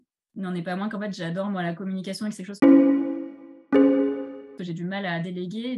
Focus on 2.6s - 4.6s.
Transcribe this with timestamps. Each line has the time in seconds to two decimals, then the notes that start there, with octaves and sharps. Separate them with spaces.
2.62 C#4 E4 C5
3.73 C#4 G#4 C5